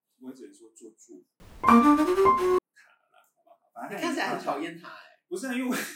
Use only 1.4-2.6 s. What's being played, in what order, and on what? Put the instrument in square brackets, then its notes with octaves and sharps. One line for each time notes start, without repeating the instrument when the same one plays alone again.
[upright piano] C6
[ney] A#3 [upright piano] D6
[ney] D4
D#4
F#4
G4
[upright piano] C6
[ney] F#4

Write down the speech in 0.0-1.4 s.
我只能说做祝福